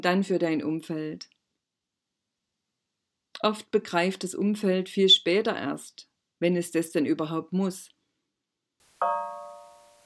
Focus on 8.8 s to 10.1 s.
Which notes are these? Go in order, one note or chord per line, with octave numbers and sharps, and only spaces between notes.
D5 F5 A#5 C#6 D#6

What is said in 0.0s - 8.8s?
dann für dein Umfeld. Oft begreift das Umfeld viel später erst, wenn es das denn überhaupt muss.